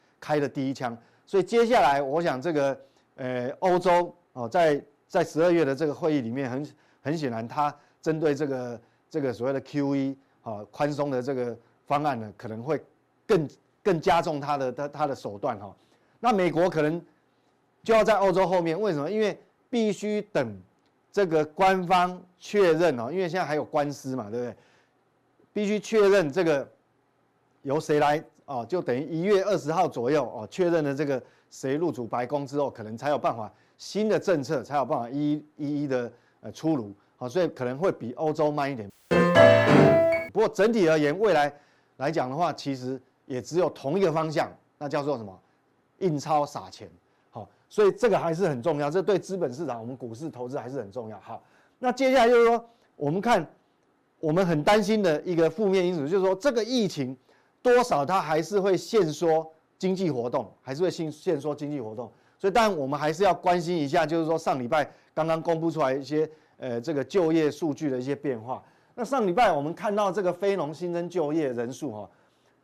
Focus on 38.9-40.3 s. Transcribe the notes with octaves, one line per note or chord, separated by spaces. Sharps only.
F3 C5
A1 D5 E5 G#6 F#7
C2 G2 D3 D#3 A3
E4
C#7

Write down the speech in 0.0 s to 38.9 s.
开了第一枪，所以接下来我想这个 呃欧洲哦，在在十二月的这个会议里面很，很很显然，它针对这个这个所谓的 QE 啊宽松的这个 方案呢，可能会更更加重它的它它的手段哈。那美国可能就要在欧洲后面，为什么？因为必须等这个官方确认哦，因为现在还有官司嘛，对不对？必须确认这个由谁来哦，就等于一月二十号左右哦，确认了这个谁入主白宫之后，可能才有办法新的政策才有办法一一一一的呃出炉，好，所以可能会比欧洲慢一点。